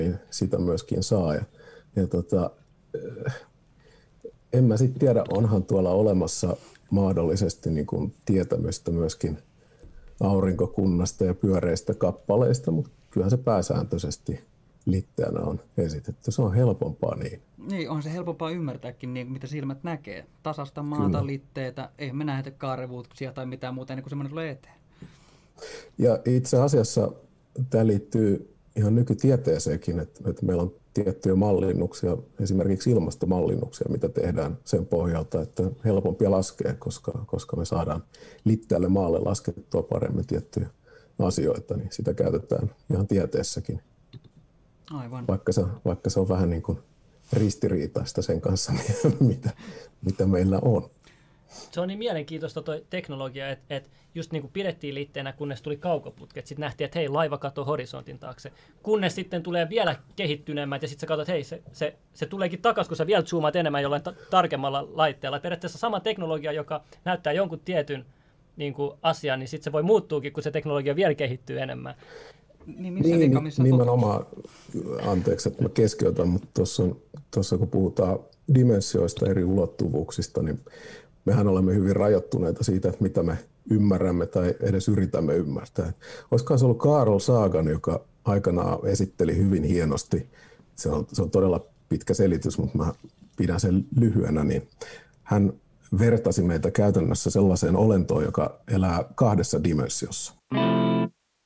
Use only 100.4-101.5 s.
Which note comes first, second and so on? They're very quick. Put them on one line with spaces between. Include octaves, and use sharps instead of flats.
C3 G#3 E4 A3 F3